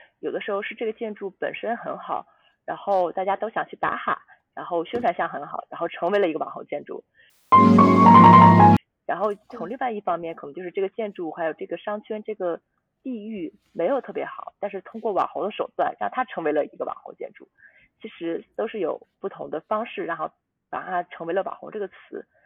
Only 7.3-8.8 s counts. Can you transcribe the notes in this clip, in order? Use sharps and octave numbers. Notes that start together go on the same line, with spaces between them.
G#2 F#3 A#3 C#4 G#4 C6
C#6
G#2 F3 A#3 A#5
C6
A#5
C6
A#5
G#5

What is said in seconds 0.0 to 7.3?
有的时候是这个建筑本身很好，然后大家都想去打卡，然后宣传项很好，然后成为了一个网红建筑。